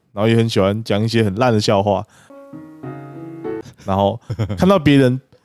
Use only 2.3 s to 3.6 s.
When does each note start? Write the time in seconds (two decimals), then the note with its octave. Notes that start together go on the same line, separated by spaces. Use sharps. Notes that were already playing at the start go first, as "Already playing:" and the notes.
Already playing: C#4
2.53 D#3
2.83 C#3 D#4 F#4
3.13 E3
3.44 A2 F#4 A4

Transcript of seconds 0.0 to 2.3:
然后也很喜欢讲一些很烂的笑话，